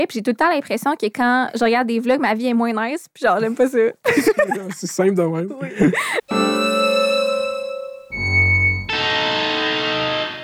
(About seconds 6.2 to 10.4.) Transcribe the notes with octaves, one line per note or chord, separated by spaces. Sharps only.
G3 A3 D4 C5 C#5 E6
F#1 C#7
D#4 A4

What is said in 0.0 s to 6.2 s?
Puis j'ai tout le temps l'impression que quand je regarde des vlogs, ma vie est moins nice. Puis genre, j'aime pas ça. c'est simple de même.